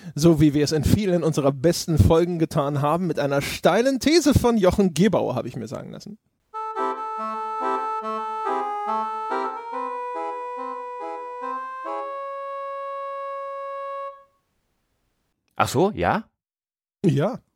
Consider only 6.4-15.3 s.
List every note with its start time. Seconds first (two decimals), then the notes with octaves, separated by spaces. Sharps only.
6.54 A4
6.75 C4 E4 G4 A4
6.96 A4
7.19 A3
7.61 C4 E4 G4
8.02 A3 A4
8.45 C4 E4 G4 G#4
8.87 A3 A4
9.30 C4 E4 G4 A#4
9.43 A4
9.56 A#4
9.73 C4 B4
10.15 E4 G#4
10.58 C4
11.00 E4 G#4
11.42 C4 C5
11.85 E4 G#4 C#5